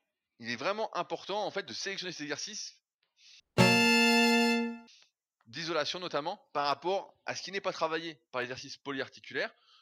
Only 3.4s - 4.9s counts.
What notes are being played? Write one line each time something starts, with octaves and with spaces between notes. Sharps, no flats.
B2 F#3 A#3 F5 A5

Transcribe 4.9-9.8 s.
d'isolation notamment par rapport à ce qui n'est pas travaillé par l'exercice polyarticulaire